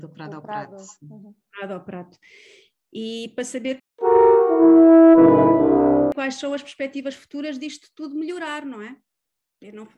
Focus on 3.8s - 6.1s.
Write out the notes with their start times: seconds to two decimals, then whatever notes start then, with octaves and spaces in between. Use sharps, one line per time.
4.02 F#4 G4 A4 A#4
4.50 E4
5.15 F#2 A2 C#3 D#4 E4 B4
5.58 C2 D4